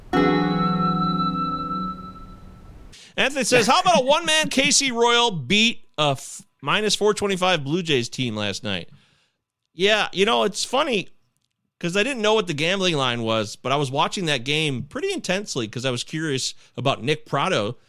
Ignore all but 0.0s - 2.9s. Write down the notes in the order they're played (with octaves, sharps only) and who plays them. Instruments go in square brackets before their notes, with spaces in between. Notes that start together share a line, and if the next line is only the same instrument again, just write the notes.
[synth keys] E3 C4 D4 [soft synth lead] F#3 [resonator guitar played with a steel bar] F#4 G#4 [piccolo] E6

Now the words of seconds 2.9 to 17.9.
Anthony says, how about a one man Casey Royal beat a f- minus 425 Blue Jays team last night? Yeah, you know, it's funny because I didn't know what the gambling line was, but I was watching that game pretty intensely because I was curious about Nick Pratto.